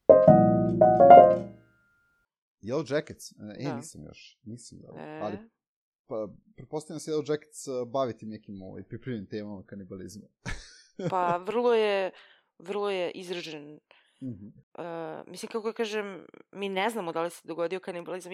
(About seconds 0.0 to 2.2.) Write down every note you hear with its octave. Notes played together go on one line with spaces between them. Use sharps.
C5 D#5
C2 A#2 F3 D#5 F#5
D#5 F#5
C#5 F5
F5
C5 D#5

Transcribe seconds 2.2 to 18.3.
Yellow Jackets? E, da. nisam još. Nisam da. E... Ali, pa, pretpostavljam se Yellow Jackets uh, baviti nekim ovaj, pripremljenim temama kanibalizma. pa, vrlo je, vrlo je izražen Mhm. Uh, mislim, kako ga kažem, mi ne znamo da li se dogodio kanibalizam.